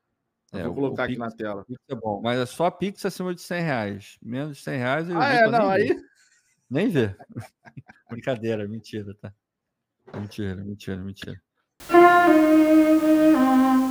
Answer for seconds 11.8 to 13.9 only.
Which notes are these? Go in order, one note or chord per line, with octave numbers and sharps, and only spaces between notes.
F4
D#4
D#4
C4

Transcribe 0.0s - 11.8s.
É, vou colocar aqui Pix, na tela. é bom, mas é só Pix acima de 100 reais. Menos de 100 reais. ah, é, não, aí. Nem vê. Brincadeira, mentira, tá? Mentira, mentira, mentira.